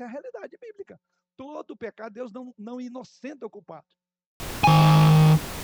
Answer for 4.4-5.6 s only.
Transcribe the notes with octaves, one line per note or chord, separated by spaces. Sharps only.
D#3 G#5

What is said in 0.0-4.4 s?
a realidade bíblica, todo pecado, Deus não, não inocenta o culpado.